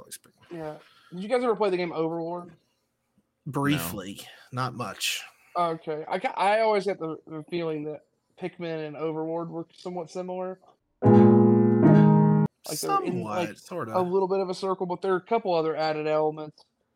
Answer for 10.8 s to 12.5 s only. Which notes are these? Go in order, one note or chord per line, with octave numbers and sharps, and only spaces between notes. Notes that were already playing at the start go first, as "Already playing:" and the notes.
A#2 G#3 B3
D#3 G#3 D#4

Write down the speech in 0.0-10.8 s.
who likes Pikmin. yeah. Did you guys ever play the game Overlord? Briefly, not much. Okay, I I always get the, the feeling that Pikmin and Overlord were somewhat similar.